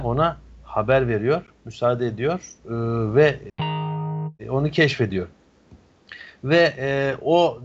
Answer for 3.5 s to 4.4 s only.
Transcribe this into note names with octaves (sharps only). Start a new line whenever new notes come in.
D#3 G#4 A#5